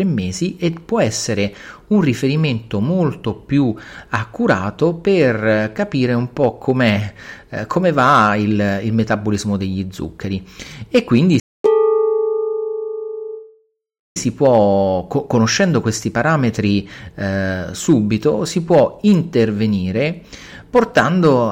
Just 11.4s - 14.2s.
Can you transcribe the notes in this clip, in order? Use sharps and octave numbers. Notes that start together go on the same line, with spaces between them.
G#4 A4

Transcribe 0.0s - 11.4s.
mesi e può essere un riferimento molto più accurato per capire un po' com'è, eh, come va il, il, metabolismo degli zuccheri e quindi